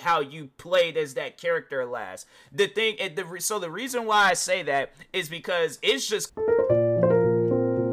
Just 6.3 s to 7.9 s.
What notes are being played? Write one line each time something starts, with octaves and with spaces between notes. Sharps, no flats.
A4
A#4
C5
A#2 D5
F3
C5
A#4
A#2
C4
A#2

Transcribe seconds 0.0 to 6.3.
how you played as that character last. The thing, the so the reason reason why I say that is because it's just